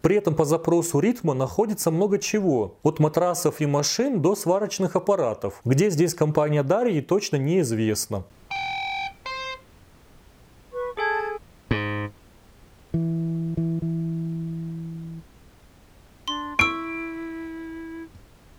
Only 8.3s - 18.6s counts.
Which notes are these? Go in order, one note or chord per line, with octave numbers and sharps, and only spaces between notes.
F#5 G5
C5
B4 C#6
G#4 A4 G#5 A5 G#6
G#2
E3
E3
E3
D4 C6
E4 C#6 E6 D7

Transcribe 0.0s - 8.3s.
При этом по запросу ритма находится много чего, от матрасов и машин до сварочных аппаратов. Где здесь компания Дарьи, точно неизвестно.